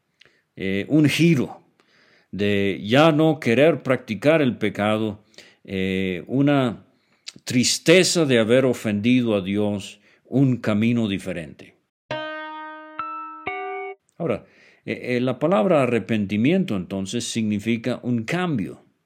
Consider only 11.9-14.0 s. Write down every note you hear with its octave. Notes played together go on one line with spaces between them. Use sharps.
D#4
E6
G4 F#5